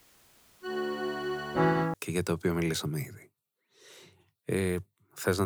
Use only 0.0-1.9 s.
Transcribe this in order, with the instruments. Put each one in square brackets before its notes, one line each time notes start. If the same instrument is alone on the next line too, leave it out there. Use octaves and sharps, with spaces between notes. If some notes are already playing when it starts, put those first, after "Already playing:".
[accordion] D2 F#4 F#6
[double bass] E3 C#4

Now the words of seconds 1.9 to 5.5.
και για τα οποία μιλήσαμε ήδη. Ε, θες να